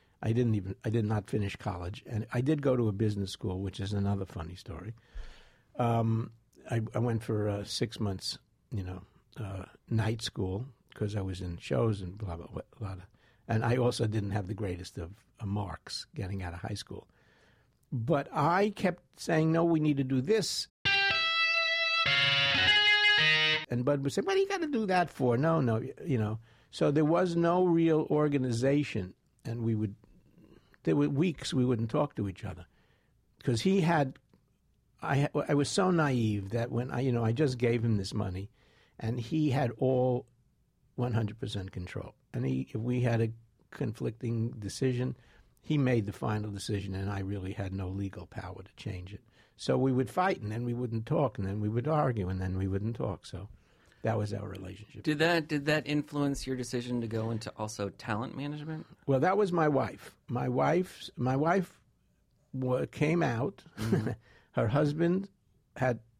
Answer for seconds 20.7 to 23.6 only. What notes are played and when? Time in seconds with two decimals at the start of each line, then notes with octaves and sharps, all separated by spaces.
20.86 G4
21.11 E5
22.06 C#5 F5
22.55 C#4 F#4
22.67 G#4
23.18 A#4 D#5